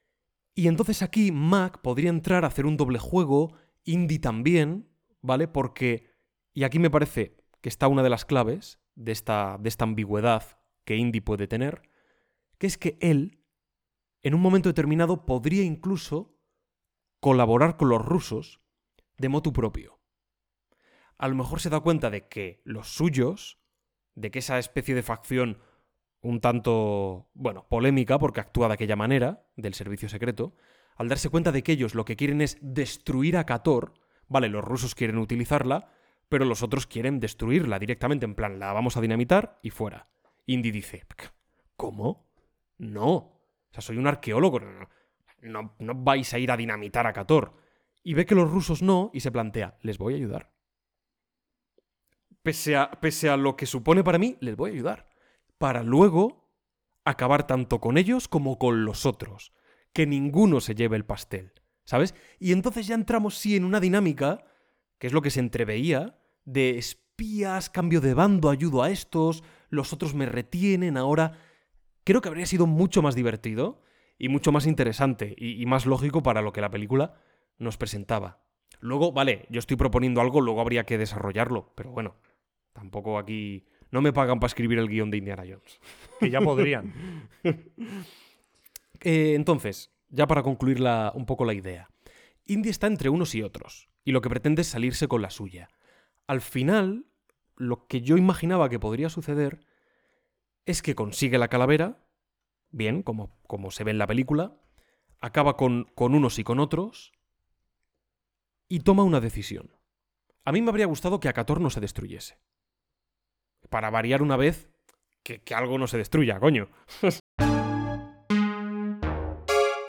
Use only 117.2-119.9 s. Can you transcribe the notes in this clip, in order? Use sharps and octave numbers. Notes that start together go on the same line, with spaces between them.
G1 A2 D4 G#5
G#3
G#1 D#2
G#4 C#5 F5 D6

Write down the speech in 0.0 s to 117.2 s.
Y entonces aquí Mac podría entrar a hacer un doble juego, Indy también, ¿vale? Porque, y aquí me parece que está una de las claves de esta, de esta ambigüedad que Indy puede tener, que es que él, en un momento determinado, podría incluso colaborar con los rusos de motu propio. A lo mejor se da cuenta de que los suyos, de que esa especie de facción un tanto, bueno, polémica porque actúa de aquella manera, del servicio secreto, al darse cuenta de que ellos lo que quieren es destruir a Kator, vale, los rusos quieren utilizarla, pero los otros quieren destruirla directamente, en plan, la vamos a dinamitar y fuera. Indy dice, ¿cómo? No. O sea, soy un arqueólogo, no, no, no vais a ir a dinamitar a Kator. Y ve que los rusos no y se plantea, les voy a ayudar. Pese a, pese a lo que supone para mí, les voy a ayudar para luego acabar tanto con ellos como con los otros. Que ninguno se lleve el pastel, ¿sabes? Y entonces ya entramos, sí, en una dinámica, que es lo que se entreveía, de espías, cambio de bando, ayudo a estos, los otros me retienen, ahora... Creo que habría sido mucho más divertido y mucho más interesante y, y más lógico para lo que la película nos presentaba. Luego, vale, yo estoy proponiendo algo, luego habría que desarrollarlo, pero bueno, tampoco aquí no me pagan para escribir el guion de Indiana Jones. Que ya podrían. Eh, entonces, ya para concluir la- un poco la idea. Indy está entre unos y otros, y lo que pretende es salirse con la suya. Al final, lo que yo imaginaba que podría suceder es que consigue la calavera, bien, como, como se ve en la película, acaba con, con unos y con otros, y toma una decisión. A mí me habría gustado que Akator no se destruyese. Para variar una vez, que, algo no se destruya, coño.